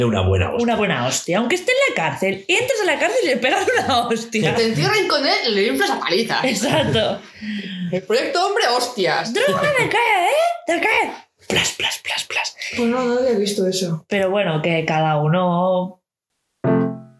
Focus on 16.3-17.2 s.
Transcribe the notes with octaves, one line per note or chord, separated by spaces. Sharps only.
C3 F3 A3